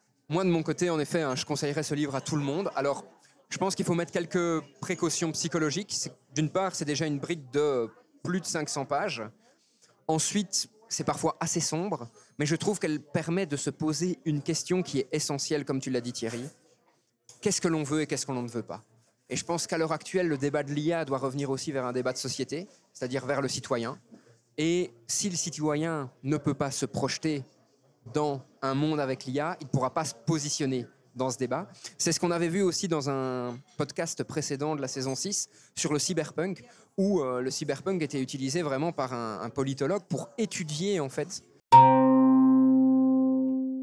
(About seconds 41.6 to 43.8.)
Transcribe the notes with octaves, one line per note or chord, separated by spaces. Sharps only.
C3 A#5